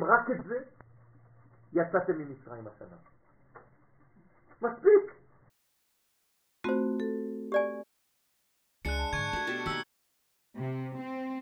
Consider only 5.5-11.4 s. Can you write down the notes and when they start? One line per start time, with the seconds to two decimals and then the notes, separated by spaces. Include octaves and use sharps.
6.64 A3 C4 F4 F#4 C5
7.00 A4
7.52 G4 D5 G#5
8.85 C#2 G#3 D4 F#6 C#7
8.97 A5
9.13 G#2 D3 C#6 G#6
9.33 A3 D4 F#4
9.47 B2 G4 A4
9.66 D#3 A#3 D#4 G4 E6 C#7
10.58 C3
10.99 C4